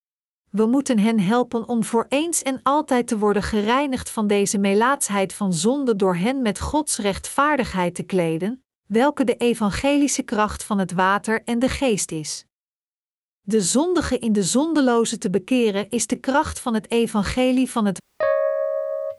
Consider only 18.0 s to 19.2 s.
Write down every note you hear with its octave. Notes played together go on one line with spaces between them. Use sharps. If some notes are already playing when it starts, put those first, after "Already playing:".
C#5 D#5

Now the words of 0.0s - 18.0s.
We moeten hen helpen om voor eens en altijd te worden gereinigd van deze melaatsheid van zonde door hen met Gods rechtvaardigheid te kleden, welke de evangelische kracht van het water en de geest is. De zondige in de zondeloze te bekeren is de kracht van het evangelie van het